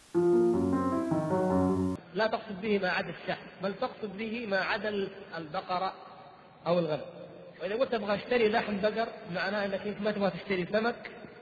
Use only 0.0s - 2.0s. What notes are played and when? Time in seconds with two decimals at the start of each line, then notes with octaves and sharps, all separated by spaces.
0.15 F3
0.33 A#3
0.53 F#2
0.73 C4
0.92 E4
1.11 D#3
1.30 F#3
1.50 F#2
1.70 F#2